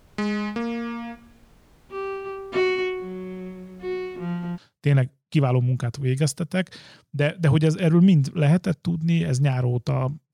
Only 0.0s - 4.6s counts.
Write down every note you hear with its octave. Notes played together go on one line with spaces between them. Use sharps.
G#3
A#3
G4
F#4
F#3
F#4
F3